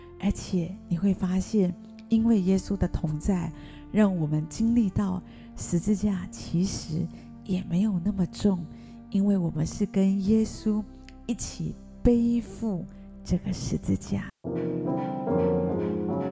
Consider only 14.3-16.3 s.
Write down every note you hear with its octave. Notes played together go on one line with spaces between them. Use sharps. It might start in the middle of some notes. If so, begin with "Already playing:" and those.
E2 C3 F3 A#3 D#4
D3 G3 C4 E4
F2 D3 F#3 A#3 C#4
G#2 F3 G#3
C#3 F#3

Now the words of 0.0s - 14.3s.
而且你会发现，因为耶稣的同在，让我们经历到十字架其实也没有那么重，因为我们是跟耶稣一起背负这个十字架。